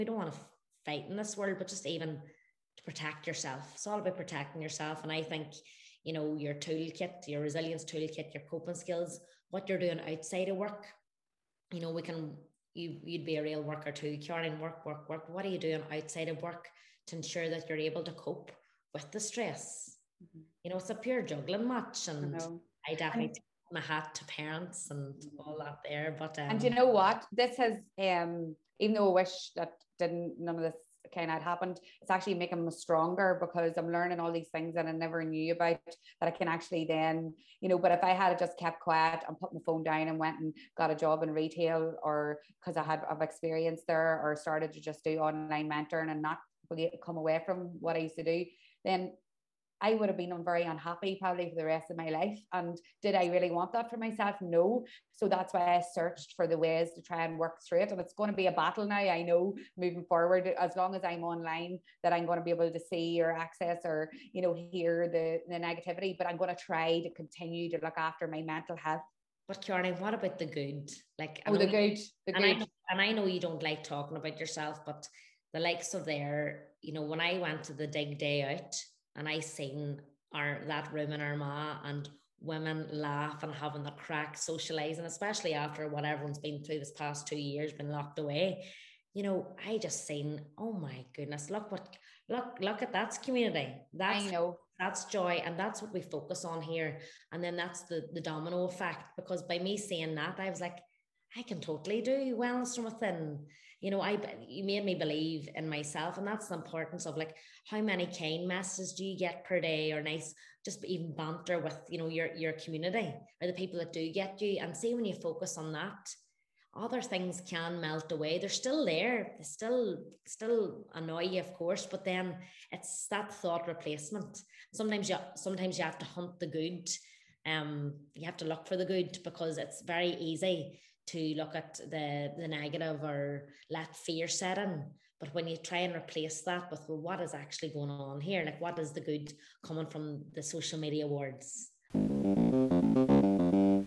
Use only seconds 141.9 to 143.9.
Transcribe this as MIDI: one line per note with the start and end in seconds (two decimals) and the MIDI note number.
141.94 142.08 32
142.09 142.19 37
142.24 142.32 43
142.36 142.49 34
142.52 142.64 48
142.70 142.81 41
142.82 142.91 33
142.95 143.03 48
143.08 143.18 37
143.22 143.38 43
143.39 143.51 41
143.52 143.78 43